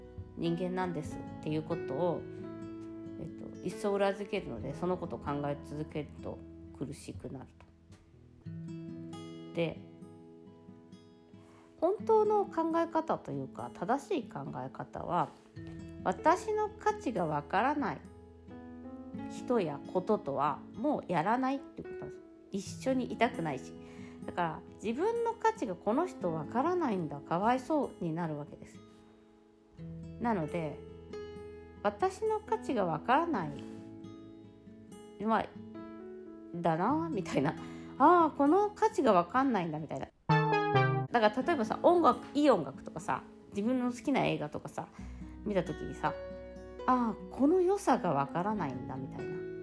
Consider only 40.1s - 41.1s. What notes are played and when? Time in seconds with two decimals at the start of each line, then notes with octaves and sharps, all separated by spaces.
40.29 D#3 A4 A5
40.52 G#4 G#5
40.74 C3 G4 G5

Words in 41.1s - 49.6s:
だから例えばさ音楽いい音楽とかさ自分の好きな映画とかさ見た時にさああこの良さが分からないんだみたいな。